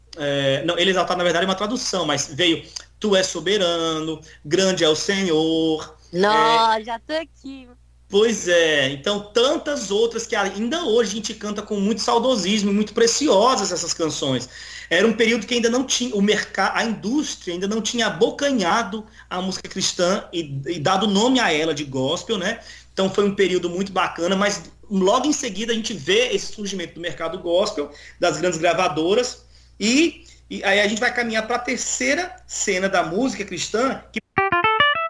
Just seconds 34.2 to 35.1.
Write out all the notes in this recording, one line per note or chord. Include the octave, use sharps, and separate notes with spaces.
G4
F4
A4
D5
E5